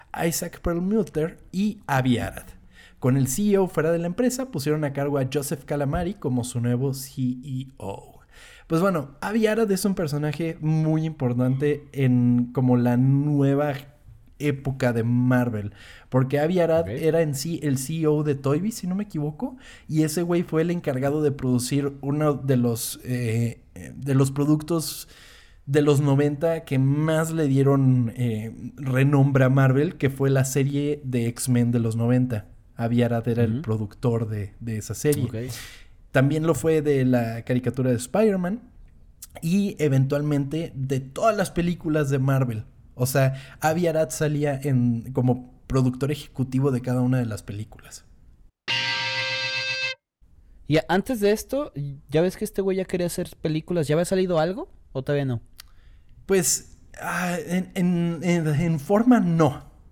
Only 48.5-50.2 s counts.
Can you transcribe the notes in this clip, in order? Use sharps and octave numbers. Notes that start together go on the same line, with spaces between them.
C5 A#5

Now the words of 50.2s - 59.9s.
Y antes de esto, ¿ya ves que este güey ya quería hacer películas? ¿Ya había salido algo o todavía no? Pues ah, en, forma no.